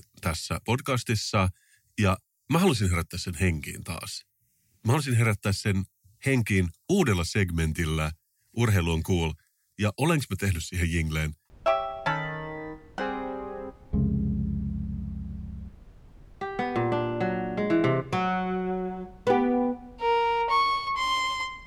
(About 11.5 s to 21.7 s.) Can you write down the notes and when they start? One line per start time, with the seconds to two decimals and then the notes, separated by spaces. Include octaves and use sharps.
11.66 G4 C#5 E5
12.06 D#3 C#4 A4 B5 A6
12.98 G3 C4 G#4 F#5
13.93 C2 F2 C#3 G#3
16.41 G4
16.59 B3
16.76 A#2
16.92 D4
17.21 F#3
17.57 G#3
17.70 E3
17.84 C3
18.13 F#3
19.27 B3 G4
20.00 A#4
20.50 C#6
20.97 C6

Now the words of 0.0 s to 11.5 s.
tässä podcastissa ja mä haluaisin herättää sen henkiin taas. Mä haluaisin herättää sen henkiin uudella segmentillä Urheilu on cool. Ja olenko mä tehnyt siihen jingleen?